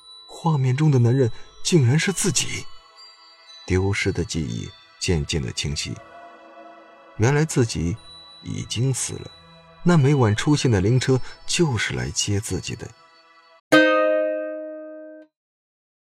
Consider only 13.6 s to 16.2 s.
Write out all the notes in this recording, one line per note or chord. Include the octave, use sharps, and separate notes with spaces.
D#4 C5 D#5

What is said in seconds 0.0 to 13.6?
画面中的男人竟然是自己。丢失的记忆渐渐的清晰，原来自己已经死了。那每晚出现的灵车就是来接自己的。